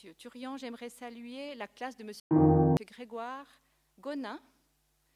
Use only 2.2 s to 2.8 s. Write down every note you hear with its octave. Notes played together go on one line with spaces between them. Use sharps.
D#3
F2